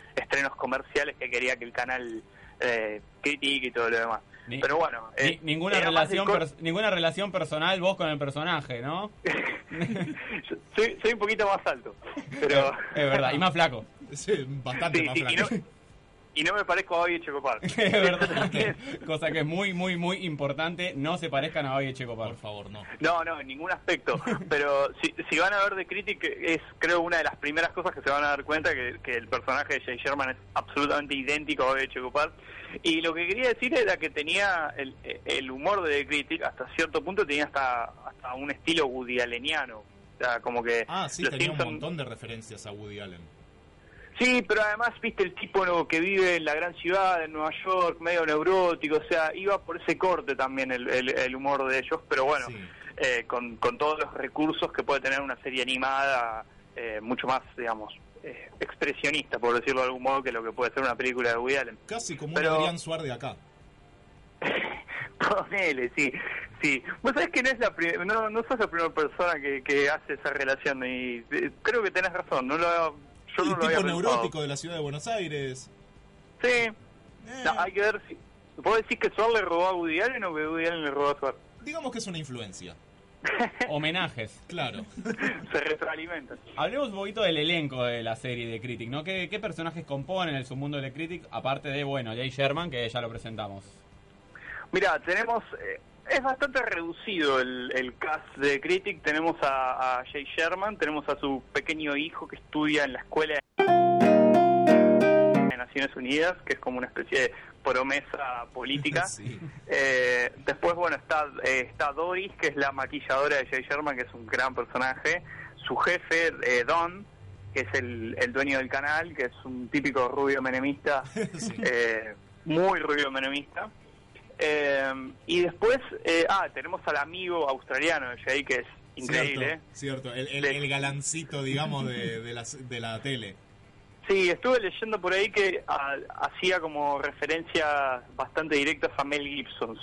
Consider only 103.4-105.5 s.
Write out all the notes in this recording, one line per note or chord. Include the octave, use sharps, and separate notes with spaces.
G4
C2 F4
A#2 G3 A#3 D#4
C2 F4
A#2 G3 A#3 D#4
C#2 D#4 G4
C#3 G3 A#3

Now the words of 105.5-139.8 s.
de Naciones Unidas, que es como una especie de promesa política. Sí. Eh, después, bueno, está, eh, está Doris, que es la maquilladora de Jay Sherman, que es un gran personaje. Su jefe, eh, Don, que es el, el dueño del canal, que es un típico rubio menemista, Sí. eh, muy rubio menemista. Eh, y después, eh, ah, tenemos al amigo australiano de Jay, que es increíble. Cierto, cierto. El, el- galancito, digamos, de, de, la, de la tele. Sí, estuve leyendo por ahí que ah, hacía como referencias bastante directas a Mel Gibson,